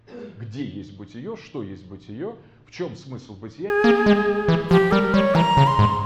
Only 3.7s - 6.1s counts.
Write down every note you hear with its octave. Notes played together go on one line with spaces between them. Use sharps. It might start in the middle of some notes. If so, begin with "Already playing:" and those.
Already playing: G#4
A#3
G#3
E3
F3 G4
G3 A#4
G3 C#5
E3 A#5
C#3
C6
G#2